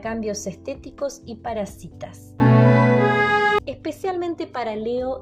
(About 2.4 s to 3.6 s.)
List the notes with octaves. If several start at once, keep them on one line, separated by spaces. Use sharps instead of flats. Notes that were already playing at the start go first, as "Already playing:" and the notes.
Already playing: B2 A3 C#4
B4
G#4